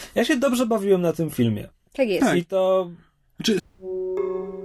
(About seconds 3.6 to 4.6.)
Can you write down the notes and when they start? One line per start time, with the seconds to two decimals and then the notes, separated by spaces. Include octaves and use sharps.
3.81 F#3
4.17 G4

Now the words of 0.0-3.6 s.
Ja się dobrze bawiłem na tym filmie. Tak jest. Tak. I to Znaczy,